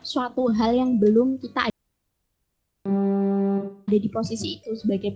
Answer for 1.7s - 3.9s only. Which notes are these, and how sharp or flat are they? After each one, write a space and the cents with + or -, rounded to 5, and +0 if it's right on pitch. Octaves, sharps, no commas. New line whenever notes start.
G3 +10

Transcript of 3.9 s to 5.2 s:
ada di posisi itu sebagai